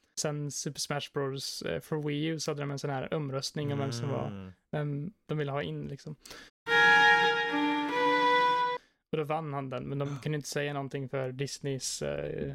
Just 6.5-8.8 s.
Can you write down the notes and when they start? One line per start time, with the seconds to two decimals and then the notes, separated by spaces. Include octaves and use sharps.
6.68 A#4 G#5
7.50 D4
7.91 B4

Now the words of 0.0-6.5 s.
Sen Super Smash Bros eh, för Wii U så hade de en sån här omröstning om vem som var Mm. vem de ville ha in liksom.